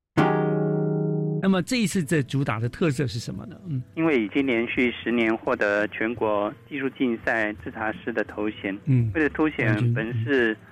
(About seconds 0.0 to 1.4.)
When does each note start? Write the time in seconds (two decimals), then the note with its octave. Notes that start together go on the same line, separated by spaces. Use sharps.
0.18 D#3 F#3 G#3 C#4 G4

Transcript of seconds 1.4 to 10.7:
那么这一次这主打的特色是什么呢？嗯，因为已经连续十年获得全国技术竞赛制茶师的头衔，嗯，为了凸显本市。